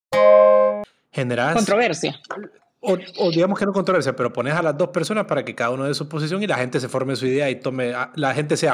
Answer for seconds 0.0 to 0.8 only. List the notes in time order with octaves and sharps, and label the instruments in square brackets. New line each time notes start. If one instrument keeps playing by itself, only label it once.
[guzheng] G#3 [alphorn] C5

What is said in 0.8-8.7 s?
generás... Controversia. O, digamos que no controversia, pero pones a las dos personas para que cada uno de su posición y la gente se forme su idea y tome, la gente sea